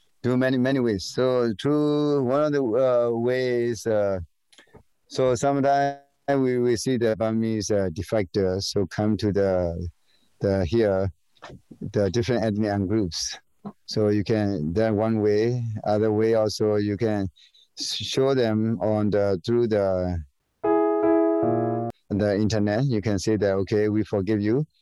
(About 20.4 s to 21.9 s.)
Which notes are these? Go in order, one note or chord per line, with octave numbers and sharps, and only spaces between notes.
E4 G#4
E4 G#4
A#2